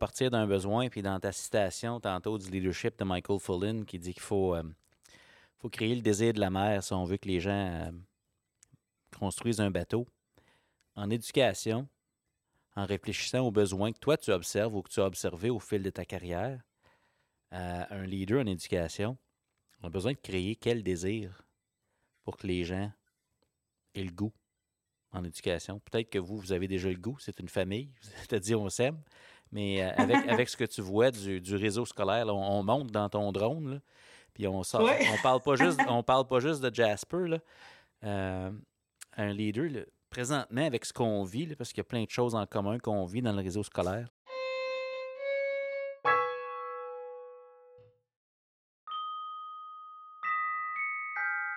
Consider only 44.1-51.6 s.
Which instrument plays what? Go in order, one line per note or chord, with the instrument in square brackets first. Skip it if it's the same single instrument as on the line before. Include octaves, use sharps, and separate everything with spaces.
[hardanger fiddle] C5
C#5
[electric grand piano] B4 G#5 C#6 E6 G#6 B6
[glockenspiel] D#6 G7
D#6 A#6 B6 E7
C#7
G#5 F6 G6 B6 C7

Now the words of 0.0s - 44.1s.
partir d'un besoin, puis dans ta citation tantôt du leadership de Michael Fullen qui dit qu'il faut, euh, faut créer le désir de la mer si on veut que les gens euh, construisent un bateau. En éducation, en réfléchissant aux besoins que toi tu observes ou que tu as observés au fil de ta carrière, un leader en éducation, on a besoin de créer quel désir pour que les gens aient le goût en éducation. Peut-être que vous, vous avez déjà le goût, c'est une famille, dit on s'aime, mais euh, avec, avec ce que tu vois du, réseau scolaire, on, monte dans ton drone, puis on sort, on parle pas juste, on parle pas juste de Jasper, là. Euh, un leader, présentement, avec ce qu'on vit, parce qu'il y a plein de choses en commun qu'on vit dans le réseau scolaire,